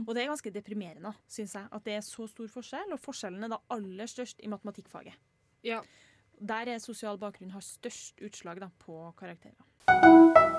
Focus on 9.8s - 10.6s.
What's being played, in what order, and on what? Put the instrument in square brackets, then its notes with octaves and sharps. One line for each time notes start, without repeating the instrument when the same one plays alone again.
[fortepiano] F#5
[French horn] E4 [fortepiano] F#5
[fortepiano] E5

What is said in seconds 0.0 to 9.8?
Og det er ganske deprimerende, syns jeg, at det er så stor forskjell. Og forskjellen er da aller størst i matematikkfaget. Ja. Der er sosial bakgrunn har størst utslag da, på karakterer.